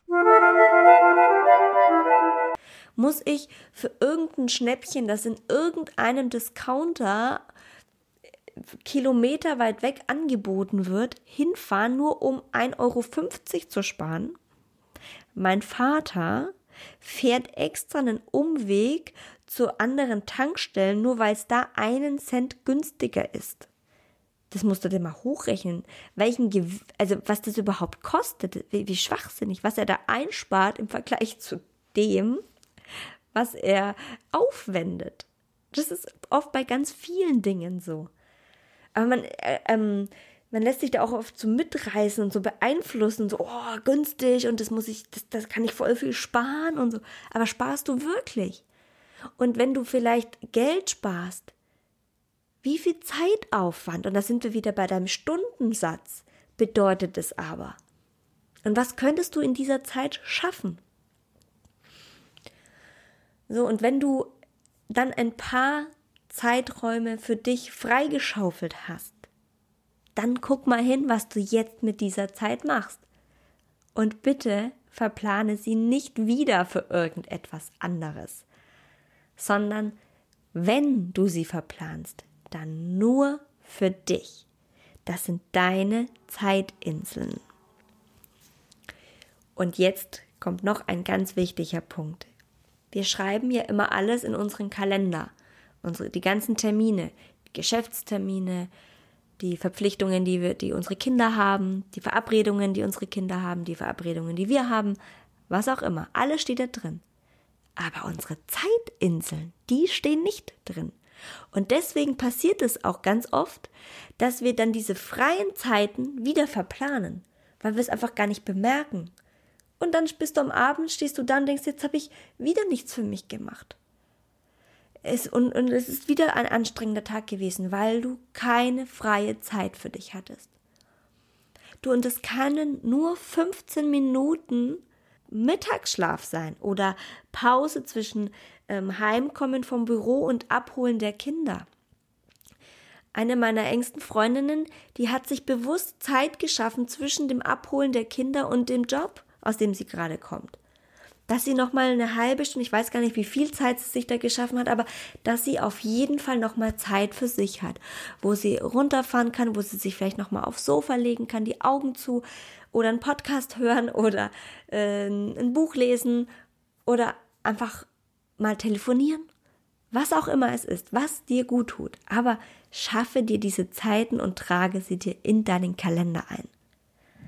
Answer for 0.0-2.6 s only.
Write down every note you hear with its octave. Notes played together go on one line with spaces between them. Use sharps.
F4
A4
E5
F4
A4 E5
F4
B4 F5 A5
F4
B4 F5 A5
G4
D5 F5 B5
G4
D5 F5 B5
E4
B4 E5 A5
E4
B4 E5 A5